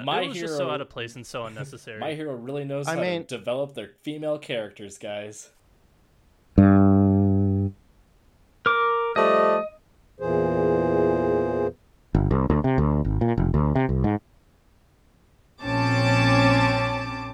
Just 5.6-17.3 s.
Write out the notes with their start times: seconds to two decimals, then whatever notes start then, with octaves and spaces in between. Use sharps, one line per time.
6.58 G2
8.66 A#4 D6
9.16 F3 G3 A3 D#5
10.20 E2 A#2 E3 G#4 C5
12.15 G1
12.31 C2
12.50 D2
12.64 C3
12.78 D2
13.05 G#1
13.21 A#2
13.38 F1
13.54 D2
13.75 C3
13.89 C2
14.04 G#2
15.62 A#1 C4 C#4 A5 D6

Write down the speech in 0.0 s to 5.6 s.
My it was just so hero- out of place and so unnecessary. My hero really knows I how mean- to develop their female characters, guys.